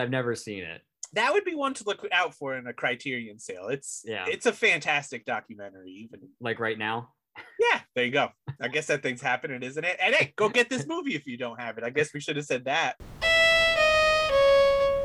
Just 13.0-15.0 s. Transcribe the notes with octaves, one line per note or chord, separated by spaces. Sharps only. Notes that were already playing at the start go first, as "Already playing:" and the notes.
E5
D#5
C#5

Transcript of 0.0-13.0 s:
I've never seen it. that would be one to look out for in a Criterion sale. It's Yeah. it's a fantastic documentary. Even Like right now. yeah, there you go. I guess that thing's happening, isn't it? And hey, go get this movie if you don't have it. I guess we should have said that.